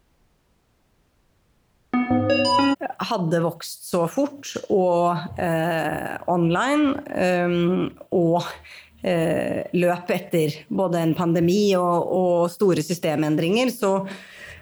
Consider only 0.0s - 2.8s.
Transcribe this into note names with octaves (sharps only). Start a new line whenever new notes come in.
B3
G#2
C#5
B5
C#4